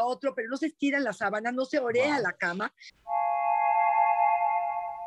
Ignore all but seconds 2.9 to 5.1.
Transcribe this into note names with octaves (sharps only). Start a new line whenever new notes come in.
F5 G#5 A5 C#6